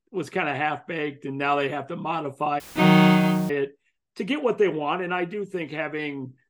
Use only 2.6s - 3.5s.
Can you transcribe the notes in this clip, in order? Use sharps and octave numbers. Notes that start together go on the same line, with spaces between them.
D#3 F#3 D#4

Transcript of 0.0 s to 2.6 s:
was kind of half baked, and now they have to modify